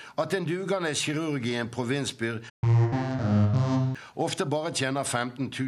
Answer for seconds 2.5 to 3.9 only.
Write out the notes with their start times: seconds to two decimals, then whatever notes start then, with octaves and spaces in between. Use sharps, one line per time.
2.63 A#2
2.92 C3
3.19 A#2
3.23 G#2
3.53 C3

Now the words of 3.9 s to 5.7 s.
ofte bare tjener 15